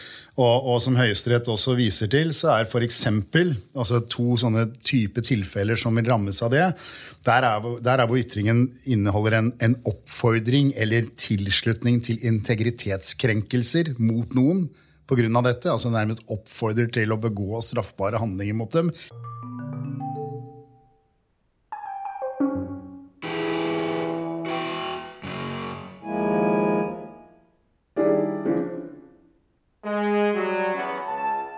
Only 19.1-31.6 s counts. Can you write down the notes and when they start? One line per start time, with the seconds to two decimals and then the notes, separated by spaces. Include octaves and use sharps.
19.11 A#2
19.24 D6
19.43 B3
19.59 D3
19.73 B2
19.85 C#4
20.00 G5
20.15 A4
21.72 G#5
21.86 G5
22.05 G5
22.22 C5
22.40 C#4
22.55 F#2
23.24 E3 E4 G4 G#4
24.46 F#4 E5 G5
25.23 F#2 C#3 F#3
26.03 D#2 F3 G#3 A#3 E4 G#5
27.96 D#3 G3 D4 E4 G#4 D5
28.45 C#3 E3 F3 C4 D4
29.84 G#3
30.33 F#3 G3
30.74 E2 B3 C#4
31.05 C#2 A5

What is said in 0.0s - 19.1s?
Og, og som Høyesterett også viser til, så er f.eks. Altså to sånne type tilfeller som vil rammes av det. Der er, der er hvor ytringen inneholder en, en oppfordring eller tilslutning til integritetskrenkelser mot noen pga. dette. altså Nærmest oppfordrer til å begå straffbare handlinger mot dem.